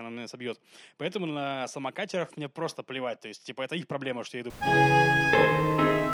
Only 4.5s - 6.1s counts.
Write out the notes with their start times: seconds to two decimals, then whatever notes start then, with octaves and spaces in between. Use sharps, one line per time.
4.62 C#3 E3 G#4 G#5
5.33 D#3 A4 C5
5.79 C4 D#4 G#4 E5